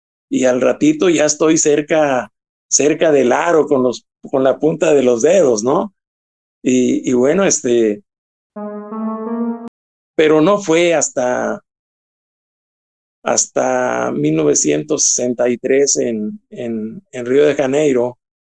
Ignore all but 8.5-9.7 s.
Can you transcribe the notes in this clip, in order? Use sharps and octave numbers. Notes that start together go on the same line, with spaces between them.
G#3
A3
A#3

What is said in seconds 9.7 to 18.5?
pero no fue hasta, hasta 1963 en, en, en Río de Janeiro